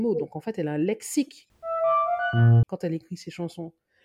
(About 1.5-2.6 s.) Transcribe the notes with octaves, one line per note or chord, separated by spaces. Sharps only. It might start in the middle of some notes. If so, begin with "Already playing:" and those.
E5
D6
F5
F#6
A#2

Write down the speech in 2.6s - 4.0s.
quand elle écrit ses chansons.